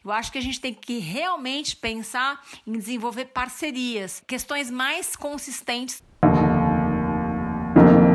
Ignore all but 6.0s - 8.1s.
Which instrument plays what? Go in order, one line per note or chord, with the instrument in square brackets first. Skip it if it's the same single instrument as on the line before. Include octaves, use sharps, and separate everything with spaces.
[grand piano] F1 D#2 D3
F#1 F2 D#3 A#3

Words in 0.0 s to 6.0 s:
Eu acho que a gente tem que realmente pensar em desenvolver parcerias, questões mais consistentes